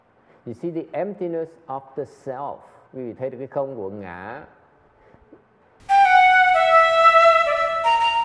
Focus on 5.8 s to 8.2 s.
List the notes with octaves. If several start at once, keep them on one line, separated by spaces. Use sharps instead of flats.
G5
F#5
E5
D5
E5
A#5
A#5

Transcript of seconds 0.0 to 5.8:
You see the emptiness of the self. Quý vị thấy được cái không của ngã.